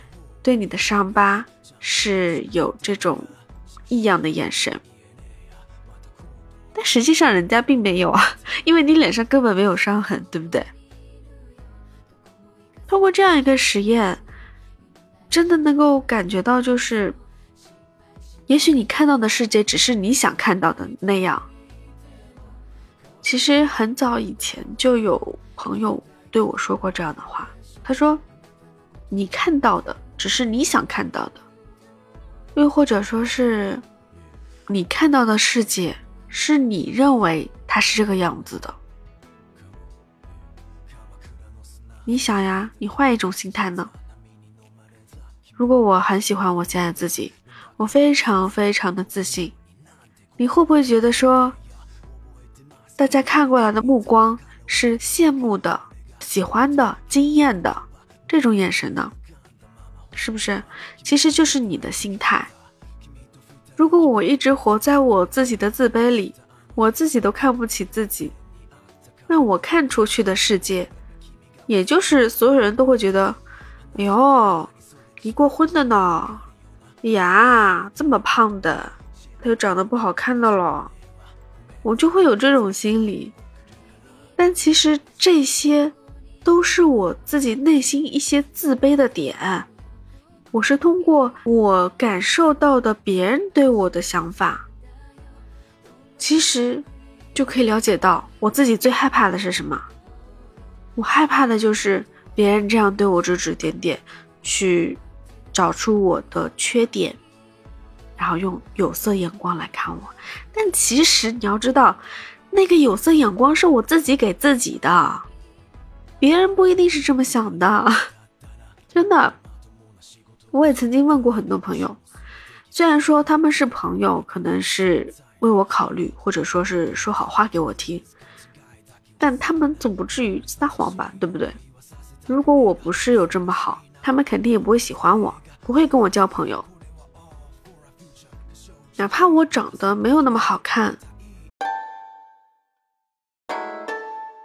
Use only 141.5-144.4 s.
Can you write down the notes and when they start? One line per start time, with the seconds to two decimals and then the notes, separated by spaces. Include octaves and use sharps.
141.61 G5 A5
143.49 F#3 G#3 A3 E4
143.88 A4 A5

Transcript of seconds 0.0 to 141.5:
对你的伤疤是有这种异样的眼神。但实际上人家并没有啊，因为你脸上根本没有伤痕，对不对？通过这样一个实验，真的能够感觉到，就是也许你看到的世界只是你想看到的那样。其实很早以前就有朋友对我说过这样的话，他说：“你看到的只是你想看到的，又或者说是你看到的世界。”是你认为他是这个样子的，你想呀，你换一种心态呢？如果我很喜欢我现在自己，我非常非常的自信，你会不会觉得说，大家看过来的目光是羡慕的、喜欢的、惊艳的这种眼神呢？是不是？其实就是你的心态。如果我一直活在我自己的自卑里，我自己都看不起自己，那我看出去的世界，也就是所有人都会觉得，哎呦，离过婚的呢，呀，这么胖的，他又长得不好看的了，我就会有这种心理。但其实这些，都是我自己内心一些自卑的点。我是通过我感受到的别人对我的想法，其实就可以了解到我自己最害怕的是什么。我害怕的就是别人这样对我指指点点，去找出我的缺点，然后用有色眼光来看我。但其实你要知道，那个有色眼光是我自己给自己的，别人不一定是这么想的，真的。我也曾经问过很多朋友，虽然说他们是朋友，可能是为我考虑，或者说是说好话给我听，但他们总不至于撒谎吧，对不对？如果我不是有这么好，他们肯定也不会喜欢我，不会跟我交朋友。哪怕我长得没有那么好看，